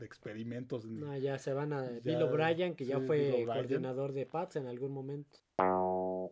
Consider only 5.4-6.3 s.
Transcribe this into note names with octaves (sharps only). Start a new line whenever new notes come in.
F#2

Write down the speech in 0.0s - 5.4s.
experimentos. No, ya se van a Bill O'Brien, que ya fue coordinador de Pats en algún momento.